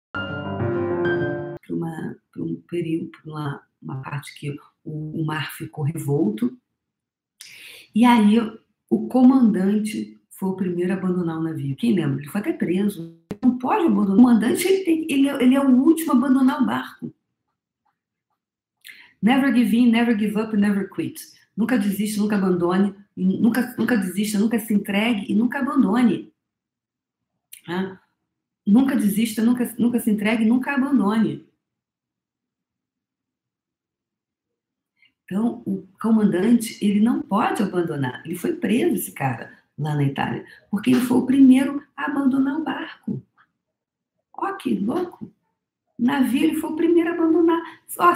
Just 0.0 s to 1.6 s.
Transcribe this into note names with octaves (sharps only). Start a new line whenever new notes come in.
G1 F6
D3
G2
A#2
C4
F3
D3 G6
D3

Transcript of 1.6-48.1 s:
por uma, por um período, por uma, uma parte que o, o mar ficou revolto. E aí o comandante foi o primeiro a abandonar o navio. Quem lembra? Ele foi até preso. Não pode abandonar. O comandante ele, tem, ele, é, ele é o último a abandonar o barco. Never give in, never give up, never quit. Nunca desiste, nunca abandone, nunca, nunca desista, nunca se entregue e nunca abandone. Nunca desista, nunca, nunca se entregue, nunca abandone. Então, o comandante, ele não pode abandonar. Ele foi preso, esse cara, lá na Itália, porque ele foi o primeiro a abandonar o barco. Ó, que louco! O navio, ele foi o primeiro a abandonar. Ó,